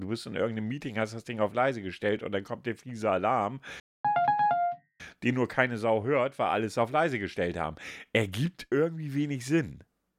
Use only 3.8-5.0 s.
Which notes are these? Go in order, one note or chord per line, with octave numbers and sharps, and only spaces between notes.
G#5
F5
G#5
G#5
F5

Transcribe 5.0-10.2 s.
den nur keine Sau hört, weil alles auf leise gestellt haben. Ergibt irgendwie wenig Sinn.